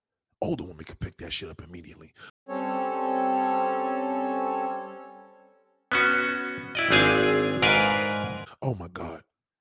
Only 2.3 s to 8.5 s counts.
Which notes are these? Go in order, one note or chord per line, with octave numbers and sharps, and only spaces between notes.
G3 C4 C#4 A4 C#5
B3 C#4 F#4
E4 D5 D#5
G#1 C4 D4 G#4 F5 G#5
G#2 A#4 B4 D5 F5 G#5